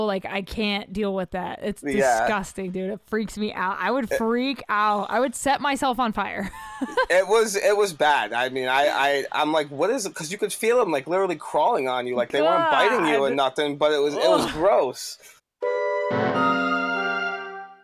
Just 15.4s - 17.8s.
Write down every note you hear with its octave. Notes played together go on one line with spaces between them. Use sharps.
G#4 B4 D5 B5
A2 C3 F#3
F#3 C4 F5 A#5 D#6
G4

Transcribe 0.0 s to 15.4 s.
like I can't deal with that. It's Yeah. disgusting, dude. It freaks me out. I would eh. freak out. I would set myself on fire. it was it was bad. I mean, I I I'm like, what is it? Because you could feel them like literally crawling on you, like they weren't biting you and nothing, but it was it was gross.